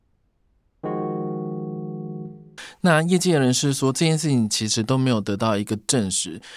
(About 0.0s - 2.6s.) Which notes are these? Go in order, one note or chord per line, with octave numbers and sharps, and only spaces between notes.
D#3 F3 G#3 F#4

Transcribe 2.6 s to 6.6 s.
那业界人士说这件事情其实都没有得到一个证实，